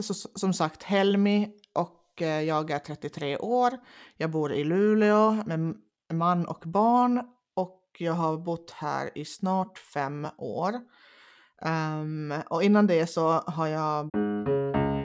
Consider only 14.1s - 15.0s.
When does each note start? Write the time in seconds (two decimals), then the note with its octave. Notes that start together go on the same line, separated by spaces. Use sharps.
14.14 G#2
14.46 C#3
14.74 C#2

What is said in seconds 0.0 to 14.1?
så, som sagt Helmi och eh, jag är 33 år. Jag bor i Luleå med man och barn och jag har bott här i snart fem år. Um, och innan det så har jag